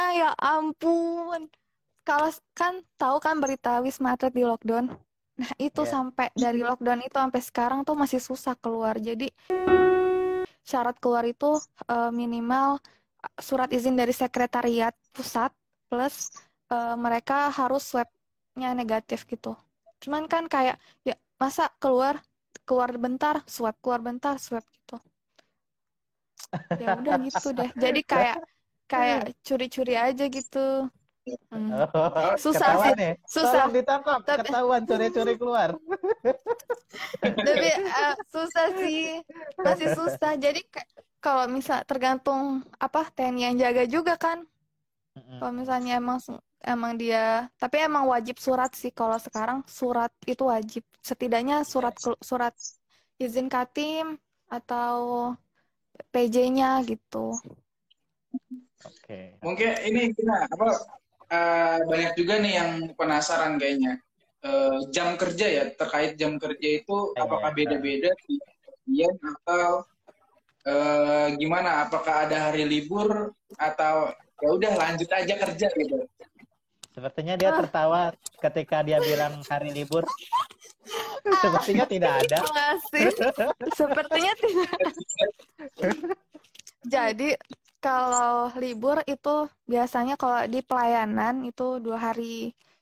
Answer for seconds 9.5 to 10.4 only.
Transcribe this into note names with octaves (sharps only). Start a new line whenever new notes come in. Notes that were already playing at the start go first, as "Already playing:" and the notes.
Already playing: F#4
F#4